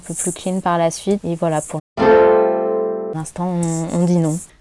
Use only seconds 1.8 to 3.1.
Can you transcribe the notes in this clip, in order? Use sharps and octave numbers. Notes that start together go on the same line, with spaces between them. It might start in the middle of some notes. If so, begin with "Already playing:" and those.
G3 A3 C4 F4 A4 C5